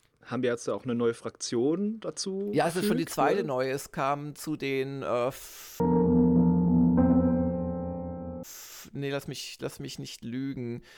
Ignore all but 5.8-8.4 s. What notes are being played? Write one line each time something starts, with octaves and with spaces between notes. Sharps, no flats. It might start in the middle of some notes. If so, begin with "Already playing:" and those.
Already playing: E2 D3 F3 A#4
E2
F3
E2
E2 C4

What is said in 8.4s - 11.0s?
nee, lass mich, lass mich nicht lügen,